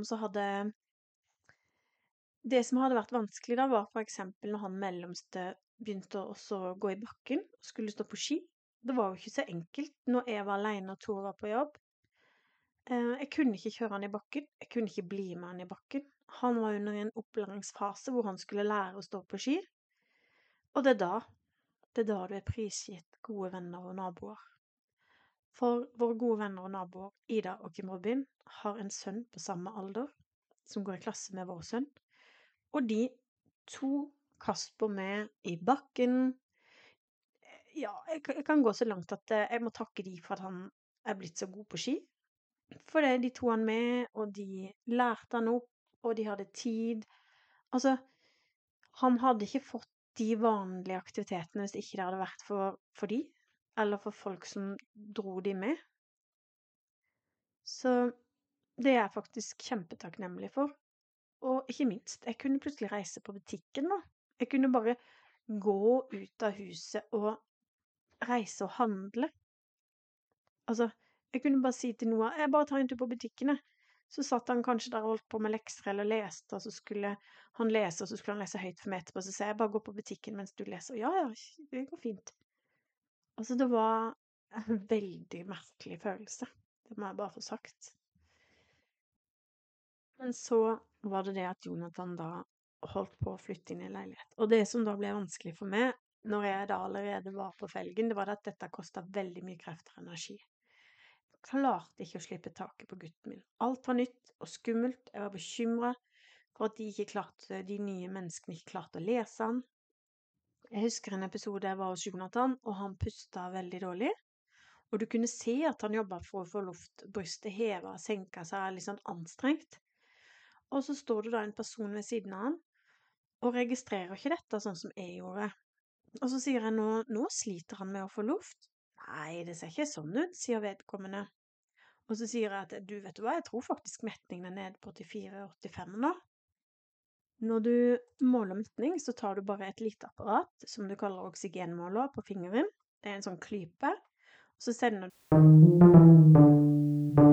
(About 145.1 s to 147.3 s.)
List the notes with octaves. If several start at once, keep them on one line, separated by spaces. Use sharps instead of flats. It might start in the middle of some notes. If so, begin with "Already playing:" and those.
D#3
F3
F3
E3
D#3
D3
D3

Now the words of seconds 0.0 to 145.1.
så hadde det som hadde vært vanskelig da, var eksempel når han mellomste begynte å gå i bakken og skulle stå på ski. Det var jo ikke så enkelt når jeg var alene og Tor var på jobb. Eh, jeg kunne ikke kjøre han i bakken, jeg kunne ikke bli med han i bakken. Han var under en opplæringsfase hvor han skulle lære å stå på ski. Og det er da, det er da du er prisgitt gode venner og naboer. For våre gode venner og naboer, Ida og Kim Robin, har en sønn på samme alder, som går i klasse med vår sønn. Og de to Kasper med i bakken. Ja, jeg, kan gå så langt at eh, jeg må takke de for at han er blitt så god på ski. For det, de to han med, og de lærte han opp, og de hadde tid. Altså, han hadde ikke fått de vanlige aktivitetene hvis ikke det hadde vært for, for de, eller for folk som dro de med. Så det er jeg faktisk kjempetakknemlig for. Og ikke minst, jeg kunne plutselig reise på butikken nå. Jeg kunne bare gå ut av huset og reise og handle. Altså, jeg kunne bare si til Noah jeg bare tar en tur på butikken, jeg. Så satt han kanskje der og holdt på med lekser eller leste, og så skulle han lese, og så skulle han lese høyt for meg etterpå, så sa jeg bare gå på butikken mens du leser. Ja, ja, det går fint. Altså, det var en veldig merkelig følelse. Det må jeg bare få sagt. Men så var det det at Jonathan da holdt på å flytte inn i leilighet. Og det som da ble vanskelig for meg, når jeg da allerede var på felgen, det var at dette kosta veldig mye krefter og energi. Jeg klarte ikke å slippe taket på gutten min. Alt var nytt og skummelt, jeg var bekymra for at de, klarte, de nye menneskene ikke klarte å lese han. Jeg husker en episode jeg var hos Jonathan, og han pusta veldig dårlig. Og du kunne se at han jobba for å få luft, brystet heva, senka seg, litt sånn anstrengt. Og så står det da en person ved siden av han og registrerer ikke dette sånn som jeg gjorde. Og så sier jeg nå, nå sliter han med å få luft. Nei, det ser ikke sånn ut, sier vedkommende. Og så sier jeg at du, vet du hva, jeg tror faktisk metningen er nede på 84-85 nå. Når du måler metning, så tar du bare et lite apparat som du kaller oksygenmåler på fingeren. Det er en sånn klype. Og så sender